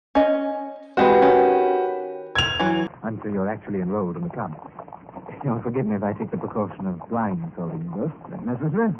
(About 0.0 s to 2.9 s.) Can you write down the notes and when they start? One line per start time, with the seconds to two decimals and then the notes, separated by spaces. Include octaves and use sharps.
0.15 C#4 D#5
0.97 E3 G#3 C4 F#4 G4 B4
1.22 D#3 C#4
2.35 G#6 F7
2.60 E3 F#3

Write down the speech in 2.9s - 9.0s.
until you're actually enrolled in the club. You'll forgive me if I take the precaution of blindfolding you both. Necessary?